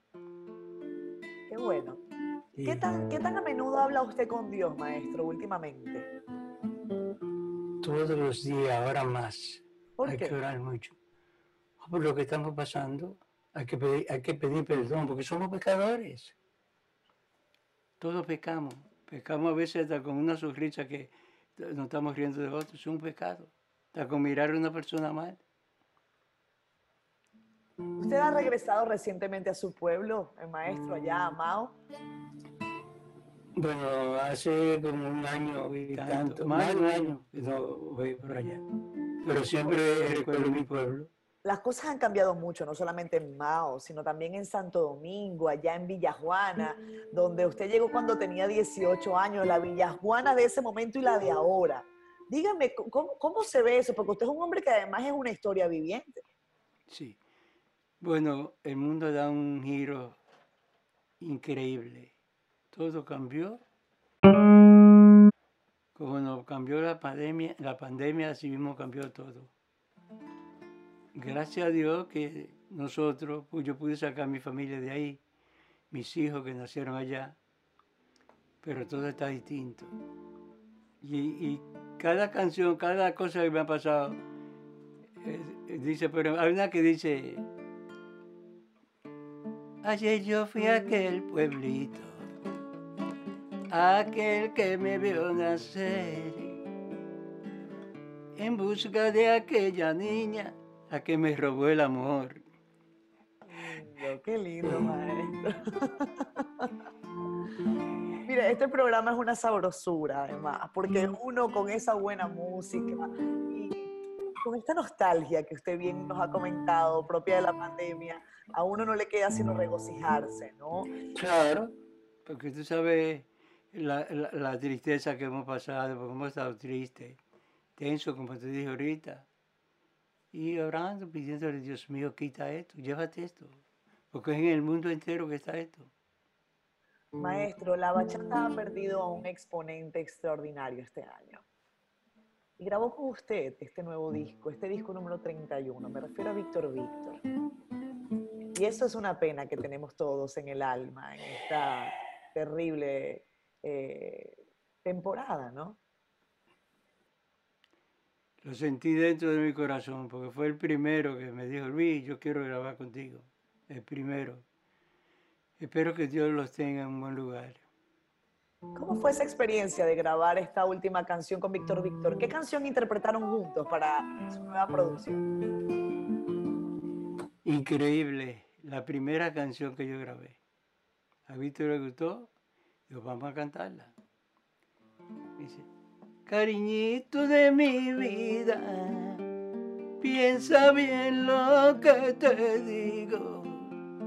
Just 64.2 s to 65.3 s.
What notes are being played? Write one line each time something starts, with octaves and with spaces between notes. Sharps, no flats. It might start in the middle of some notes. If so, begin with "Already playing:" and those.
G3
G#3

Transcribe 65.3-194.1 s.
Como nos cambió la pandemia, la pandemia así mismo cambió todo. Gracias a Dios que nosotros, pues yo pude sacar a mi familia de ahí, mis hijos que nacieron allá, pero todo está distinto. Y, cada canción, cada cosa que me ha pasado, eh, dice, pero hay una que dice, ayer yo fui a aquel pueblito, aquel que me vio nacer, en busca de aquella niña a que me robó el amor. Lindo, qué lindo, maestro. Mire, este programa es una sabrosura, además, porque uno con esa buena música y con esta nostalgia que usted bien nos ha comentado, propia de la pandemia, a uno no le queda sino regocijarse, ¿no? Claro, porque tú sabes la, la- la tristeza que hemos pasado, porque hemos estado tristes, tenso, como te dije ahorita, y orando, pidiéndole, Dios mío, quita esto, llévate esto, porque es en el mundo entero que está esto. Maestro, la bachata ha perdido a un exponente extraordinario este año. Y grabó con usted este nuevo disco, este disco número 31, me refiero a Víctor Víctor. Y eso es una pena que tenemos todos en el alma, en esta terrible eh, temporada, ¿no? Lo sentí dentro de mi corazón, porque fue el primero que me dijo, Luis, yo quiero grabar contigo, el primero. Espero que Dios los tenga en un buen lugar. ¿Cómo fue esa experiencia de grabar esta última canción con Víctor Víctor? ¿Qué canción interpretaron juntos para su nueva producción? Increíble, la primera canción que yo grabé. A Víctor le gustó, vamos a cantarla. Dice, cariñito de mi vida, piensa bien lo que te digo.